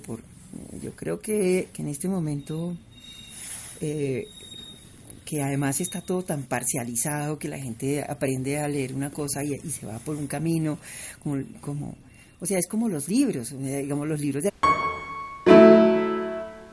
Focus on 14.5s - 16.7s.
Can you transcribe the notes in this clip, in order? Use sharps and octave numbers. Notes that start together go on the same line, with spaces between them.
C#6
F#3 A3 E4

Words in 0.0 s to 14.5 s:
por... Yo creo que, que en este momento... eh, que además está todo tan parcializado que la gente aprende a leer una cosa y, y se va por un camino como, como o sea es como los libros digamos los libros de